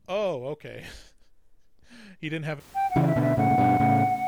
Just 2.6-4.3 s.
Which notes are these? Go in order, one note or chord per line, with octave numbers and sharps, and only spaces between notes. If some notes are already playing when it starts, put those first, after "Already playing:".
G5
F#5
C#3 E3
D5
E5
B2 D3
E5
A2 C#3 F#5
A2
G2 B2
A2 C#3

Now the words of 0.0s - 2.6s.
oh, okay, he didn't have